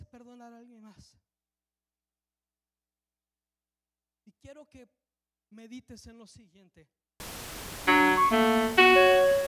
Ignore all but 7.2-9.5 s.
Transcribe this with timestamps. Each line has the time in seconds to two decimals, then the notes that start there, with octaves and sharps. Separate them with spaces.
7.87 F#3 D4
8.17 C#6
8.31 A3 A#3
8.78 B3 F#4
8.96 C#5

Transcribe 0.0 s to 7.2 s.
perdonar a alguien más. Y quiero que medites en lo siguiente.